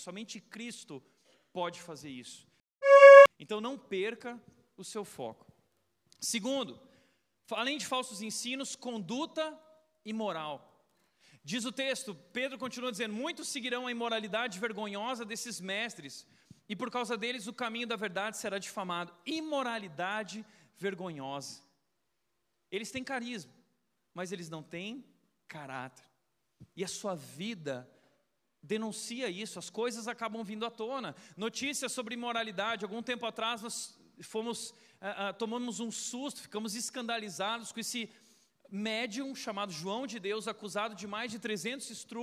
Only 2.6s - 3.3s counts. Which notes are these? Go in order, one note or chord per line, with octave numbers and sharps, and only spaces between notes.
C#5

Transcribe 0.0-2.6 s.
Somente Cristo pode fazer isso.